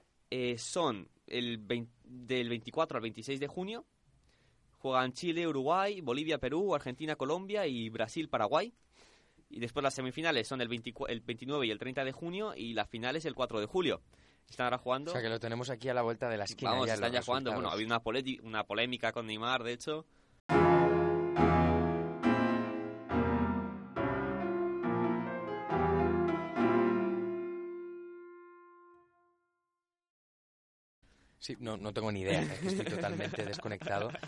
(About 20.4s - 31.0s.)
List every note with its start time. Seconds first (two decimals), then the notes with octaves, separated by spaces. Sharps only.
20.49 F2 C#3 E3 G#3 E4 F4
21.36 E2 C#3 E3 G#3 E4
22.23 A#2 G#3 C4 E4
23.09 E2 C3 G3 A#3
23.96 C2 C3 G3 C#4 E4
24.40 F4
24.83 A#2 F3 A#3 E4
25.04 E4
25.26 C5
25.47 G#4
25.69 E2 E3 G3 G4
25.99 F4
26.28 E4
26.56 A#2 G3 C4 E4 F4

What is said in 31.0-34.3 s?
Sí, no, no tengo ni idea, es que estoy totalmente desconectado